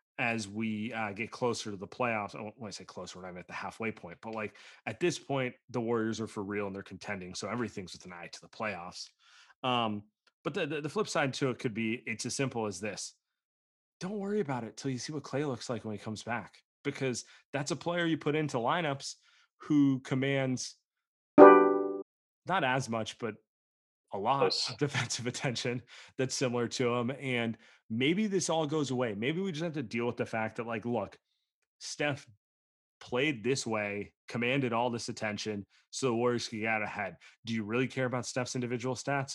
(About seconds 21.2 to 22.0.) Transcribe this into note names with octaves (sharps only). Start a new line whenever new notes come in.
D4 F#4 G4 B4